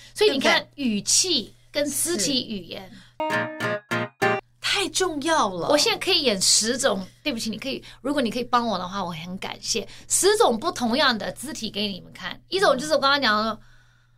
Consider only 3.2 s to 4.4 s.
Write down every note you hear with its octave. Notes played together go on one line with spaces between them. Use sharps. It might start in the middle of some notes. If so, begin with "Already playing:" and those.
Already playing: D#4
A#2 F3 G#3
A#2 F3 G#3
A#2 F3 G#3
A#2 F3 G#3 G4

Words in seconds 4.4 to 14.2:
太重要了。我现在可以演十种，对不起，你可以，如果你可以帮我的话，我很感谢。十种不同样的肢体给你们看，一种就是我刚刚讲的，